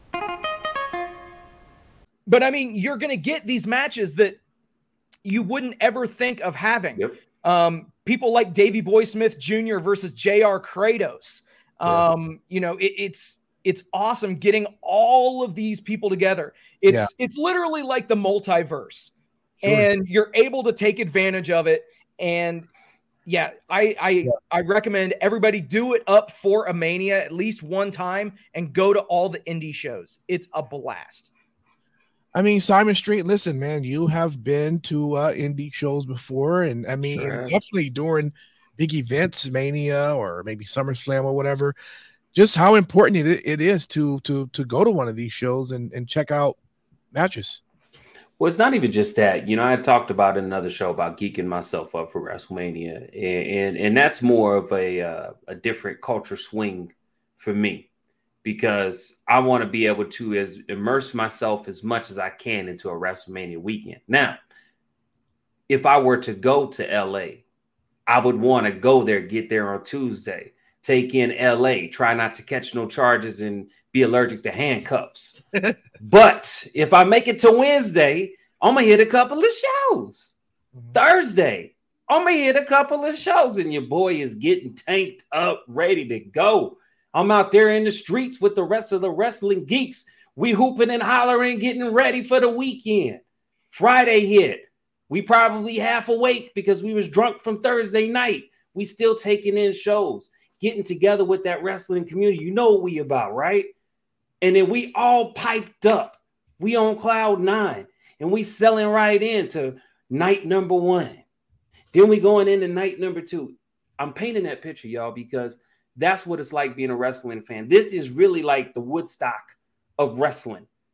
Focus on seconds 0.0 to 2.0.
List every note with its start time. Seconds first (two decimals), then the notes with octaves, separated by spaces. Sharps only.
0.14 F4
0.21 G#4
0.29 F4
0.44 D#5
0.65 D#5
0.76 C#5
0.93 F4